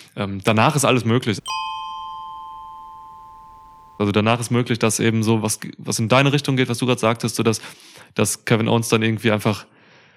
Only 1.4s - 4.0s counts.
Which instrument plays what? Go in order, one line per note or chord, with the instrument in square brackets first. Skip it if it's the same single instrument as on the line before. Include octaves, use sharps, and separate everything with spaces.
[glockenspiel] A5 C6 G7